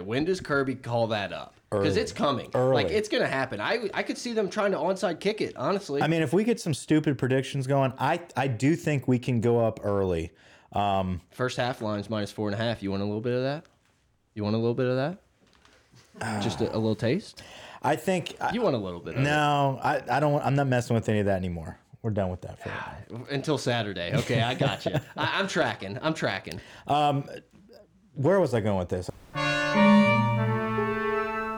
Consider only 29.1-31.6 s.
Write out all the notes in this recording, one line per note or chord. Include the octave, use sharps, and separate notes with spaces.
D3 D4 F4 C#5
G#3 D5 A#5
A#2
A3
G#4
E6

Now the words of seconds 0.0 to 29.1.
When does Kirby call that up? Because it's coming. Early. Like it's gonna happen. I I could see them trying to onside kick it. Honestly, I mean, if we get some stupid predictions going, I I do think we can go up early. Um, first half lines minus four and a half. You want a little bit of that? You want a little bit of that? Just a, a little taste. I think I- You want a little bit. Of no, I I don't. I'm not messing with any of that anymore. We're done with that for right now. it. until Saturday. Okay, I got you. I, I'm tracking. I'm tracking. Um, where was I going with this?